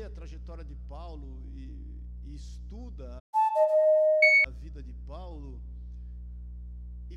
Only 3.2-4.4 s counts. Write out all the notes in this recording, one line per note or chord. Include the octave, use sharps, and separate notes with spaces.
A5
D#5
D#5
C#7